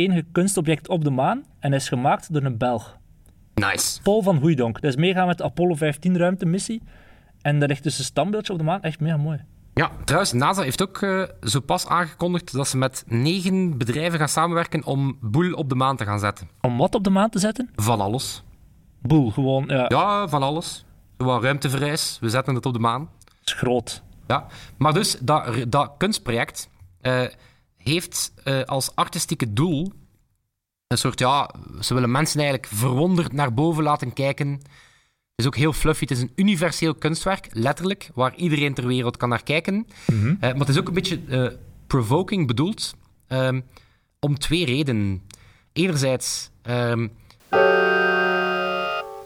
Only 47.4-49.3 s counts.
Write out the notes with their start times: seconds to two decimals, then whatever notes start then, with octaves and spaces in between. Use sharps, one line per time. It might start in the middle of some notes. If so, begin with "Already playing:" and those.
47.53 F#3 G4 A4 C#5 D#5 F5 G6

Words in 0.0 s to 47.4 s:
enige kunstobject op de maan. En is gemaakt door een Belg. Nice. Paul van Hoeidonk. Dat is meegaan met de Apollo 15 ruimtemissie. En daar ligt dus een standbeeldje op de maan. Echt mega mooi. Ja, trouwens, NASA heeft ook uh, zo pas aangekondigd dat ze met negen bedrijven gaan samenwerken om boel op de maan te gaan zetten. Om wat op de maan te zetten? Van alles. Boel, gewoon, ja. Ja, van alles. Gewoon ruimtevereis, we zetten het op de maan. Dat is groot. Ja, maar dus dat, dat kunstproject uh, heeft uh, als artistieke doel een soort, ja, ze willen mensen eigenlijk verwonderd naar boven laten kijken is ook heel fluffy. Het is een universeel kunstwerk, letterlijk, waar iedereen ter wereld kan naar kijken. Mm -hmm. uh, maar het is ook een beetje uh, provoking bedoeld, um, om twee redenen. Enerzijds um,